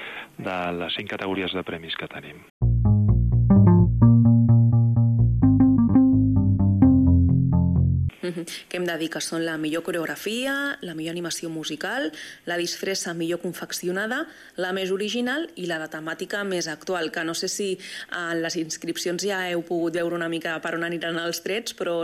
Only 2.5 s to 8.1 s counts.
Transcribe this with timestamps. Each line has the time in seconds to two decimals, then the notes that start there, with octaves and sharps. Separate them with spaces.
2.62 A#1
2.85 G#2
3.08 A#1
3.32 A#1
3.50 G3
3.56 G#2
3.67 F3
3.78 A#1
4.02 A#2 A#3
4.25 A#2
4.49 A#2
4.73 A#2
4.96 A#2
5.19 A#1
5.42 G#1 C4
5.60 C4
5.66 G#1
5.78 A#3
5.89 G2
5.95 C4
6.13 G#1
6.36 G2
6.59 G2
6.82 F1 C4
7.07 F2
7.29 F1
7.53 F2
7.76 F1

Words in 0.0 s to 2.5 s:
de les cinc categories de premis que tenim.